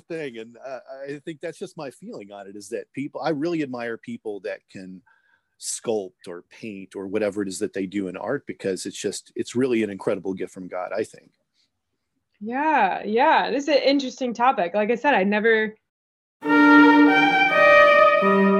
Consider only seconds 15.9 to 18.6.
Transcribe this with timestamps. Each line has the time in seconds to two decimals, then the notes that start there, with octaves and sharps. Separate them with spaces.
16.44 D4 A#4
17.10 G5
17.51 D5 D#5
18.18 G3 D#5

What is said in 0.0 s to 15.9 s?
thing and uh, i think that's just my feeling on it is that people i really admire people that can sculpt or paint or whatever it is that they do in art because it's just it's really an incredible gift from god i think yeah, yeah. This is an interesting topic. Like I said, I'd never